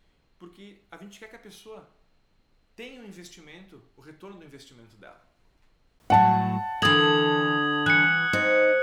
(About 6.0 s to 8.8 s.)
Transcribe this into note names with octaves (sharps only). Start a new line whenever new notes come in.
A2 F#3 F#5 A5
D3 E3 A4 A#4 D#6 G#6 F#7
E3 F#6 C#7
C4 D#4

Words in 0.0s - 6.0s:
porque a gente quer que a pessoa tenha o investimento, o retorno do investimento dela.